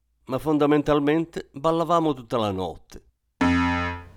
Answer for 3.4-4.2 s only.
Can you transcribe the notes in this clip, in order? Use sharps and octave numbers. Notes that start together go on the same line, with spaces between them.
F2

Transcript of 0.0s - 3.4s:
ma fondamentalmente ballavamo tutta la notte.